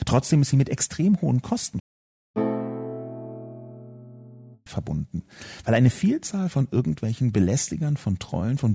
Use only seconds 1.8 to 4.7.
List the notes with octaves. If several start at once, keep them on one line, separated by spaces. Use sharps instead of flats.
B2 A3 C4 E4 A4